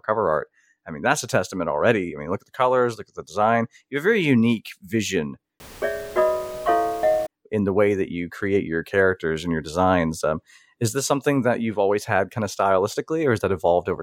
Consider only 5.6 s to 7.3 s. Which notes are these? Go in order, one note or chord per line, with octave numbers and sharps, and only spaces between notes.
G#4 C#5 D5 E5
F#4 B4 D5 D#5 B5 D#6
E4 A4 C#5 F5 C6 C#6
D#5 F#5